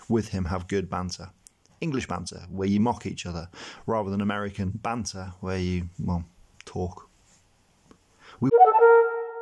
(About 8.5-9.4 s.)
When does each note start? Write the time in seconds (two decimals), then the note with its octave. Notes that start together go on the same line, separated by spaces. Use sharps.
8.52 A#4
8.59 F#5
8.66 A4
8.73 A5
8.80 A#4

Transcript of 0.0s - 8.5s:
with him have good banter. English banter, where you mock each other, rather than American banter, where you, well, talk. We